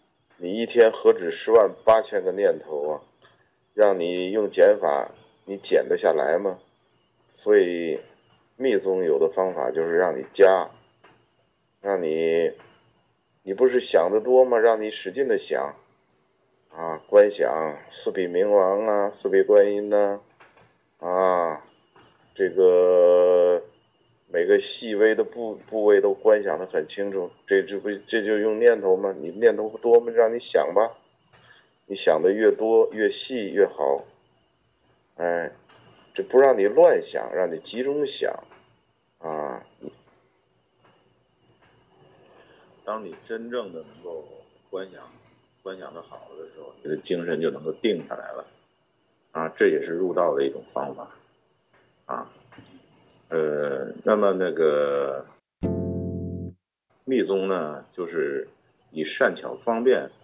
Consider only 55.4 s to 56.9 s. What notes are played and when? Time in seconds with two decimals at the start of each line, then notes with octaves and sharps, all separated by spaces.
55.63 F#2 C3 F3 A3